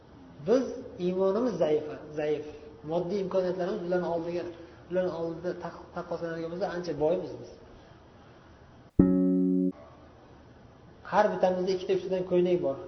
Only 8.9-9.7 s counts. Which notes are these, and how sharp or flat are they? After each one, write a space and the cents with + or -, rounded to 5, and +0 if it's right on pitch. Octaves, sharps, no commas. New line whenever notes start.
F#3 -10 C#4 +0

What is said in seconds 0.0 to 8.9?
Biz iymonimiz zaif zaif. Moddiy imkoniyatlarimiz ularni oldiga ularni oldida taqqoslanadigan bo'lsa ancha boymiz biz.